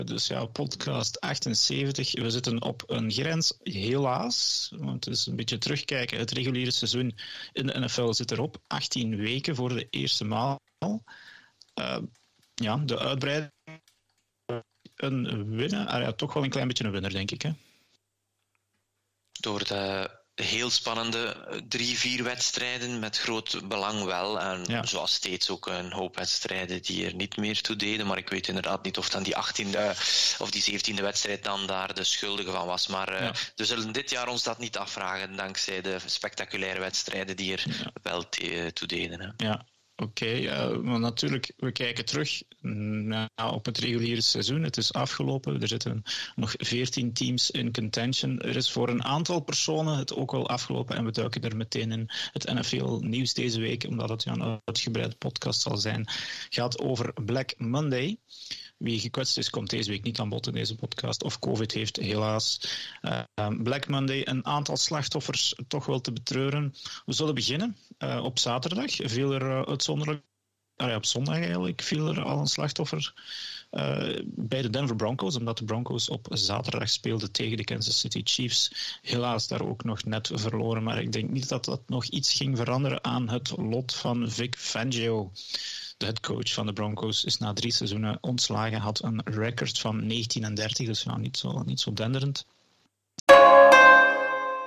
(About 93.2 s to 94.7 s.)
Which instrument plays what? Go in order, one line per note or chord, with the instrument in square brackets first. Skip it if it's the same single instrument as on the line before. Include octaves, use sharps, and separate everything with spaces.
[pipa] C#3 G#3 C#5
C5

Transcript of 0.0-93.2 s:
Uh, dus ja, podcast 78. We zitten op een grens, helaas. Want het is een beetje terugkijken. Het reguliere seizoen in de NFL zit erop. 18 weken voor de eerste maal. Uh, ja, de uitbreiding. Een winnaar. Ah, ja, toch wel een klein beetje een winnaar, denk ik. Hè? Door de heel spannende drie, vier wedstrijden met groot belang wel. En ja. zoals steeds ook een hoop wedstrijden die er niet meer toe deden. Maar ik weet inderdaad niet of dan die achttiende of die zeventiende wedstrijd dan daar de schuldige van was. Maar uh, ja. we zullen dit jaar ons dat niet afvragen dankzij de spectaculaire wedstrijden die er ja. wel toe deden. Hè. Ja, Oké, maar natuurlijk, we kijken terug op het reguliere seizoen. Het is afgelopen. Er zitten nog 14 teams in contention. Er is voor een aantal personen het ook wel afgelopen. En we duiken er meteen in het NFL-nieuws deze week, omdat het ja, een uitgebreide podcast zal zijn. gaat over Black Monday. Wie gekwetst is, komt deze week niet aan bod in deze podcast. Of COVID heeft helaas uh, Black Monday een aantal slachtoffers toch wel te betreuren. We zullen beginnen uh, op zaterdag. Viel er uitzonderlijk. Ah ja, op zondag eigenlijk viel er al een slachtoffer bij de Denver Broncos, omdat de Broncos op zaterdag speelden tegen de Kansas City Chiefs. Helaas daar ook nog net verloren, maar ik denk niet dat dat nog iets ging veranderen aan het lot van Vic Fangio. De headcoach van de Broncos is na drie seizoenen ontslagen, had een record van 19 en 30, dus nou, niet, zo, niet zo denderend.